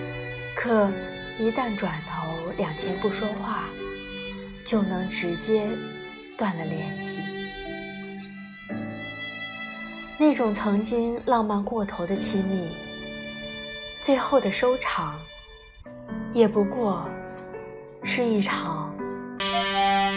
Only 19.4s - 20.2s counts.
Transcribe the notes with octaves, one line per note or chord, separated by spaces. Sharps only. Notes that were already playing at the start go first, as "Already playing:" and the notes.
Already playing: G3
F5
G5